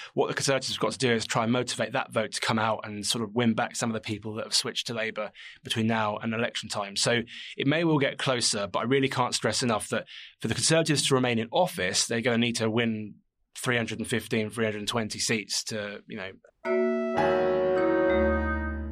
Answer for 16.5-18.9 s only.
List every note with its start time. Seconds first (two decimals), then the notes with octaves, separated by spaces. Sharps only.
16.65 A#3 F#4 D5 E5
17.16 E1 D#3 F#3 G#5
17.76 D#4 E4 C#5
18.08 D2 A3